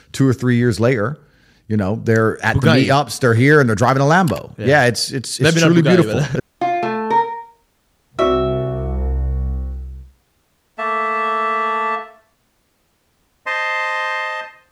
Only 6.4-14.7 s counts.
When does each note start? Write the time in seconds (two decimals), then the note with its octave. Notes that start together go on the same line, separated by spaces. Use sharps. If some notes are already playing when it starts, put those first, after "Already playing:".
6.61 F4
6.83 A3
7.10 A#4
8.19 C2 C4 F#4 D5 E5
10.78 A3 A#3 E5 A5
13.46 C5 D#5 A5 C6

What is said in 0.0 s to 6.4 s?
two or three years later. You know they're at Bugatti. the meetups. They're here and they're driving a Lambo. Yeah, it's it's, it's Maybe truly Bugatti, beautiful.